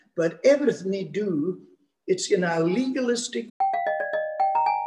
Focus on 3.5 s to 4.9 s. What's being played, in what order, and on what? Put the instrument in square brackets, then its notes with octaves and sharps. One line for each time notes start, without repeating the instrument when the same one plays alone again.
[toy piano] G5
F5
D#5
D5
D#5
G5
A#5
G#5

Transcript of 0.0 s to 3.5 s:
but everything they do, it's in a legalistic